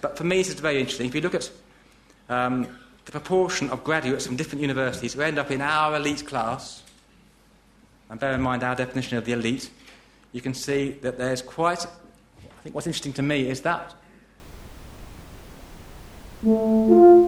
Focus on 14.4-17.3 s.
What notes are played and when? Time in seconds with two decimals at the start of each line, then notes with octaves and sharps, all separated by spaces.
16.45 A3
16.89 F4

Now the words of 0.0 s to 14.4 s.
But for me, this is very interesting. If you look at um, the proportion of graduates from different universities who end up in our elite class, and bear in mind our definition of the elite, you can see that there's quite, I think what's interesting to me is that